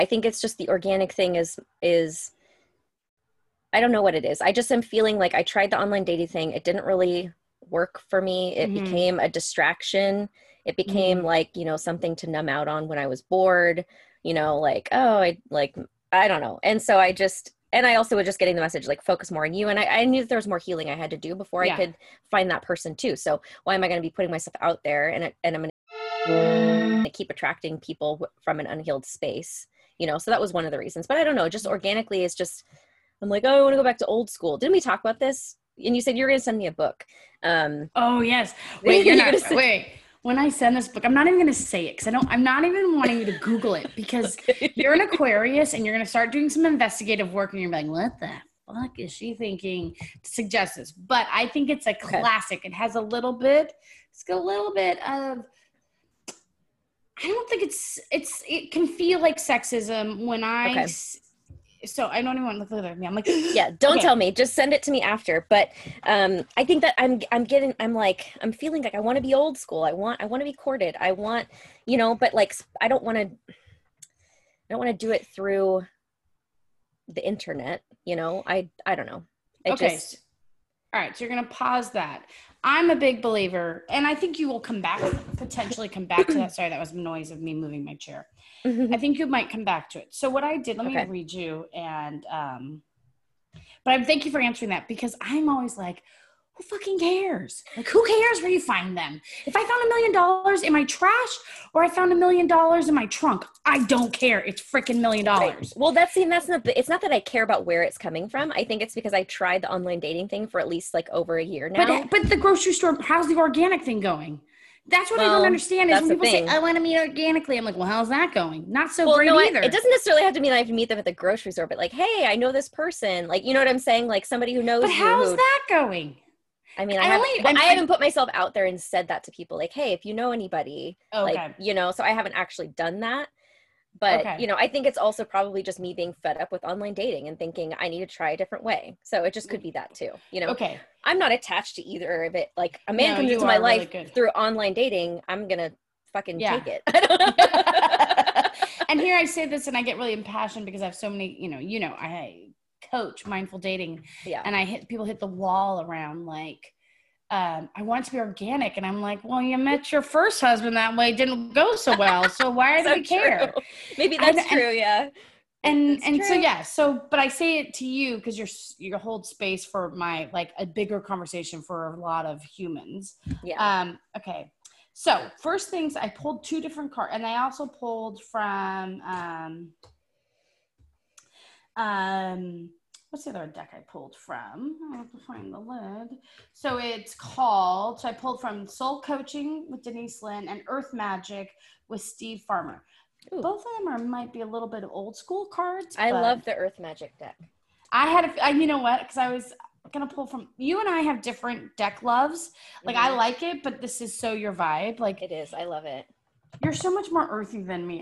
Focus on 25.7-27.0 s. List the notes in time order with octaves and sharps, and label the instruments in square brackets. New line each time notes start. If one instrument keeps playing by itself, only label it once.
[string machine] A4 F5 E6
[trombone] E3 [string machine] A3 A#6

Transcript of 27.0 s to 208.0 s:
to keep attracting people from an unhealed space, you know? So that was one of the reasons, but I don't know, just organically it's just, I'm like, oh, I want to go back to old school. Didn't we talk about this? And you said you were going to send me a book. Um, oh yes. Wait, you're not, wait, when I send this book, I'm not even going to say it because I don't. I'm not even wanting you to Google it because okay. you're an Aquarius and you're going to start doing some investigative work and you're like, what the fuck is she thinking to suggest this? But I think it's a classic. Okay. It has a little bit. It's got a little bit of. I don't think it's it's it can feel like sexism when I okay so I don't even want to look at me. I'm like, yeah, don't okay. tell me. Just send it to me after. But um, I think that I'm I'm getting I'm like I'm feeling like I want to be old school. I want I want to be courted. I want you know, but like I don't want to. I don't want to do it through the internet. You know, I I don't know. I okay. Just, all right, so you're gonna pause that. I'm a big believer, and I think you will come back, potentially come back to that. Sorry, that was the noise of me moving my chair. I think you might come back to it. So what I did, let Okay. me read you, and um, but I thank you for answering that because I'm always like, who fucking cares? Like, who cares where you find them? If I found a million dollars in my trash or I found a million dollars in my trunk, I don't care. It's freaking million dollars. Well, that's see, that's not. The, it's not that I care about where it's coming from. I think it's because I tried the online dating thing for at least like over a year now. But but the grocery store, how's the organic thing going? That's what I don't understand. Is when people say, "I want to meet organically," I'm like, "Well, how's that going?" Not so well, great no, I- either. it doesn't necessarily have to mean I have to meet them at the grocery store, but like, hey, I know this person. Like, you know what I'm saying? Like somebody who knows But how's who- that going? I mean, I, I haven't, only- I'm- haven't put myself out there and said that to people. Like, hey, if you know anybody, oh, Okay. like, you know, so I haven't actually done that. But Okay. you know, I think it's also probably just me being fed up with online dating and thinking I need to try a different way. So it just could be that too. You know, okay. I'm not attached to either of it. Like a man No, comes into my really life good. through online dating, I'm gonna fucking Yeah. take it. and here I say this, and I get really impassioned because I have so many. You know, you know, I coach mindful dating, yeah. and I hit people hit the wall around like. Um, I want it to be organic, and I'm like, well, you met your first husband that way, didn't go so well. So why do So we care? true. Maybe that's and- true. Yeah. and and so yeah so but i say it to you because you're you hold space for my like a bigger conversation for a lot of humans Yeah. um okay so first things i pulled two different cards and i also pulled from um um what's the other deck i pulled from i have to find the lid so it's called so i pulled from soul coaching with denise linn and earth magic with steve farmer Ooh. both of them are might be a little bit of old school cards I love the Earth Magic deck. i had a I, you know what because i was gonna pull from you and i have different deck loves like i Mhm. like it but this is so your vibe like It is. I love it. you're so much more earthy than me.